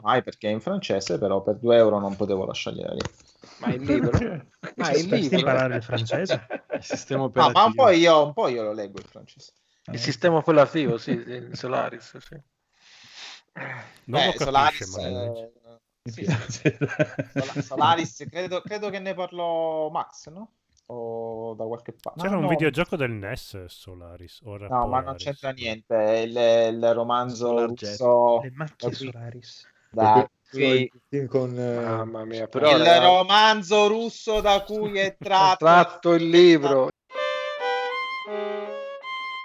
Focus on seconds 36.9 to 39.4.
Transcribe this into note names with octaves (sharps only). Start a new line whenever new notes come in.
C5 D5
B4 G5
C6
G#3 G4
C#5
C6